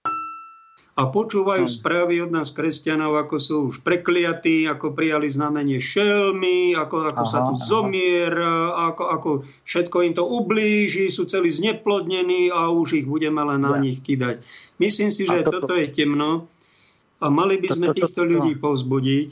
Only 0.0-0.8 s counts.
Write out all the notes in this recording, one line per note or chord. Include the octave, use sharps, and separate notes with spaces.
E6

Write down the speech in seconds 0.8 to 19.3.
a počúvajú hmm. správy od nás kresťanov, ako sú už prekliatí, ako prijali znamenie šelmy, ako, ako aha, sa tu aha. zomiera, ako, ako všetko im to ublíži, sú celí zneplodnení a už ich budeme len na ja. nich kydať. Myslím si, že toto, toto je temno a mali by sme týchto ľudí povzbudiť,